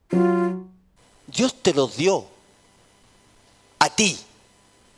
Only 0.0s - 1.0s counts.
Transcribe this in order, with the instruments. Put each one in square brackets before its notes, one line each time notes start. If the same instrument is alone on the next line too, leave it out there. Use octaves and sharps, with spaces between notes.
[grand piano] F#3 [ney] F4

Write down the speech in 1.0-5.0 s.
Dios te los dio a ti,